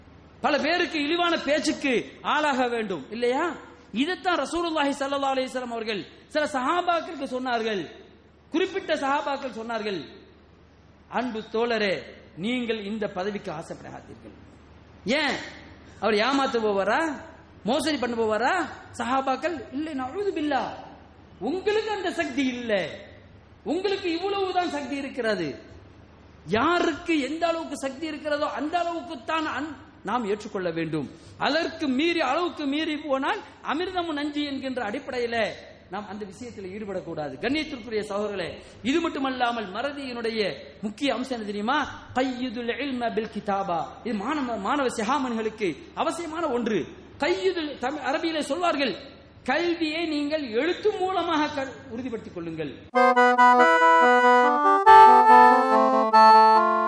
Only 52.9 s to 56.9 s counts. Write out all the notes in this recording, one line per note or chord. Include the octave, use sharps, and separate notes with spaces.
B3 C5 C6
B3 B4 B5
B3 B4 B5
E4 B4 B5
E4
B3
B3
D4
G4
G4 A4 A5
B3
B3
C4
A3
A3
A3 A4 A5
A3
F4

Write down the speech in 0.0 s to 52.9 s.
பல பேருக்கு இழிவான பேச்சுக்கு ஆளாக வேண்டும் இல்லையா? இதைத்தான் ரசூலுல்லாஹி சல்லா அலிஸ்லாம் அவர்கள் சில சஹாபாக்களுக்கு சொன்னார்கள். குறிப்பிட்ட சஹாபாக்கள் சொன்னார்கள் அன்பு தோழரே நீங்கள் இந்த பதவிக்கு ஆசைப்படாதீர்கள். ஏன்? அவர் ஏமாத்து போவாரா? மோசடி பண்ண போவாரா? சஹாபாக்கள் இல்லை நழுது பில்லா உங்களுக்கு அந்த சக்தி இல்லை. உங்களுக்கு இவ்வளவுதான் சக்தி இருக்கிறது. யாருக்கு எந்த அளவுக்கு சக்தி இருக்கிறதோ அந்த அளவுக்கு தான் நாம் ஏற்றுக்கொள்ள வேண்டும். அதற்கு மீறி அளவுக்கு மீறி போனால் அமிர்தமும் நஞ்சு என்கின்ற அடிப்படையில நாம் அந்த விஷயத்தில் ஈடுபடக்கூடாது. கண்ணியத்திற்குரிய சகோதரர்களே இது மட்டுமல்லாமல் மறதியினுடைய முக்கிய அம்சம் என்ன தெரியுமா? கையுதுல் இல்ம பில் கிதாபா. இது மாணவ மாணவ சிகாமணிகளுக்கு அவசியமான ஒன்று. கையுதுல் தமிழ் அரபியிலே சொல்வார்கள் கல்வியை நீங்கள் எழுத்து மூலமாக உறுதிப்படுத்திக் கொள்ளுங்கள்.